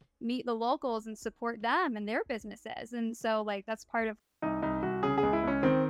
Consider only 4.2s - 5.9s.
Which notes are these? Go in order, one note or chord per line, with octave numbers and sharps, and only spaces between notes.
C2 D#4
C2 D#4
C2 F#4
C#3 G#4
G#4
C#2
E4
C#2 C#4
D#3 C4